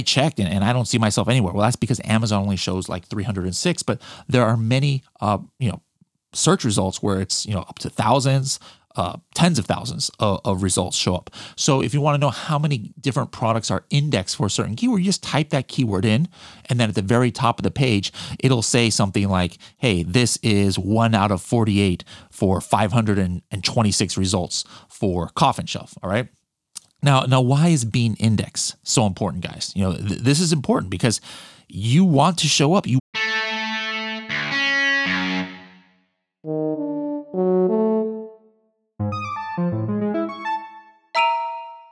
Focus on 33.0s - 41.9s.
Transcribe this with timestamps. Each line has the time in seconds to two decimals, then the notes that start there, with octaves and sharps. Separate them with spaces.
33.15 A3
34.30 D2
34.51 C#4
35.06 F#2
36.46 D#3
36.77 D4
37.34 F#3
37.69 A3
38.99 G#2
39.12 D#6
39.25 D6
39.36 A5
39.58 F3
39.72 A2
39.88 G#3
40.01 G#3
40.14 E4
40.29 C#6
40.45 A5
41.15 E5 A#5 E6 D7 D#7 F7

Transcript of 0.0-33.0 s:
checked and, and I don't see myself anywhere." Well, that's because Amazon only shows like 306, but there are many uh, you know, search results where it's, you know, up to thousands, uh, tens of thousands of, of, results show up. So if you want to know how many different products are indexed for a certain keyword, you just type that keyword in, and then at the very top of the page, it'll say something like, "Hey, this is one out of 48 for 526 results for Coffin Shelf." All right. Now, now, why is being indexed so important, guys? You know, th- this is important because you want to show up. You